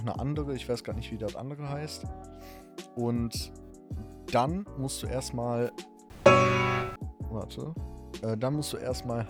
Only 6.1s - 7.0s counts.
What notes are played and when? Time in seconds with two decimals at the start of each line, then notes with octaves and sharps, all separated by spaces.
6.26 G2 B2 C#5 E6 D#7